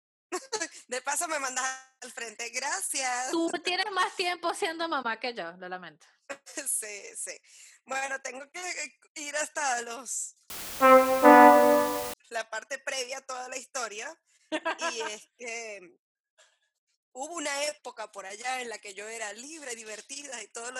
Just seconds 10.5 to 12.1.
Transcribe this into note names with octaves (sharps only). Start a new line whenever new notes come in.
C4 C5
B3 D4